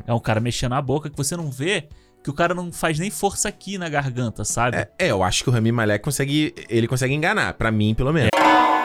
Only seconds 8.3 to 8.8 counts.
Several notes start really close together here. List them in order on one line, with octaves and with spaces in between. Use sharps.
F#3 D#3 D3 B3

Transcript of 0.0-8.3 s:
É um cara mexendo a boca que você não vê que o cara não faz nem força aqui na garganta, sabe? É, é, eu acho que o Rami Malek consegue. Ele consegue enganar, pra mim, pelo menos.